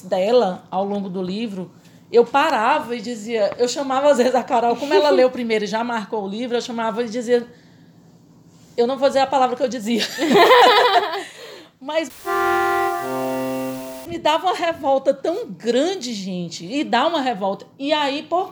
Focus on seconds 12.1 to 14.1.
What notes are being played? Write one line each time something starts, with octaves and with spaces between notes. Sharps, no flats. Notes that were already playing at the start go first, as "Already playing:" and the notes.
F4 G4
C3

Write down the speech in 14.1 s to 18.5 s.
me dava uma revolta tão grande, gente. E dá uma revolta. E aí, por